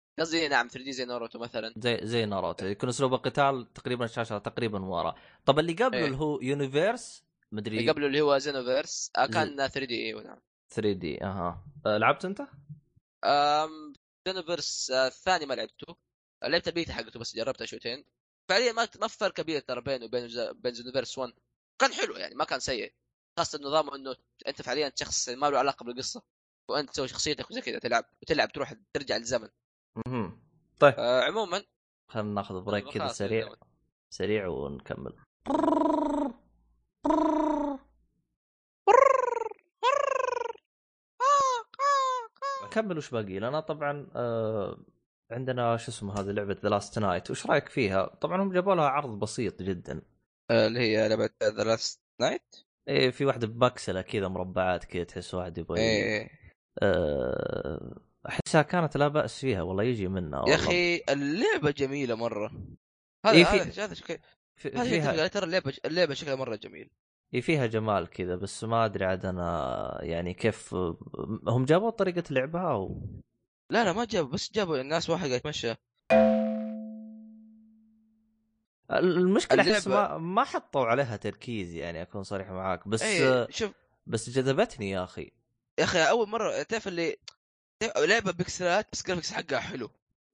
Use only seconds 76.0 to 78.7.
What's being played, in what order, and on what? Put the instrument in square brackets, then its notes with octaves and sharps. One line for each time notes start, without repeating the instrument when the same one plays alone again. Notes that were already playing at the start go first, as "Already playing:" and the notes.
[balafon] A3 C5 E5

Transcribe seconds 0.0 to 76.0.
قصدي نعم 3 D زي ناروتو مثلا. زي زي ناروتو. يكون اسلوب القتال تقريبا الشاشه تقريبا ورا. طب اللي قبله إيه. اللي هو Universe مدري اللي قبله اللي هو Xenoverse آه، كان 3 D أيوه نعم. 3 D أها. آه، لعبت أنت؟ أم Xenoverse آه، الثاني ما لعبته. لعبت البيتا حقته بس جربتها شوتين فعليا ما ما في فرق كبير ترى بينه وبين بين Xenoverse 1 كان حلو يعني ما كان سيء. خاصة نظامه إنه أنت فعليا شخص ما له علاقة بالقصة وأنت تسوي شخصيتك وزي كذا تلعب وتلعب تروح ترجع للزمن. مهم. طيب. آه عموما. خلينا ناخذ break كذا سريع. سريع ونكمل. كمل وش باقي. لنا طبعا آه عندنا شو اسمه هذه لعبة The Last Night وش رأيك فيها؟ طبعا هم جابوا لها عرض بسيط جدا. آه، اللي هي لعبة The Last Night إيه في واحدة مبكسلة كذا مربعات كذا تحس واحد يبغى إيه. آه، أحسها كانت لا بأس فيها والله يجي منها والله. يا أخي اللعبة جميلة مرة. هذا إيه، في- هذا هذا شكل فيها. ترى اللعبة اللعبة شكلها مرة جميل. إيه فيها جمال كذا بس ما أدري عاد أنا يعني كيف هم جابوا طريقة لعبها أو؟ لا لا ما جابوا بس جابوا الناس واحد قاعد يتمشى.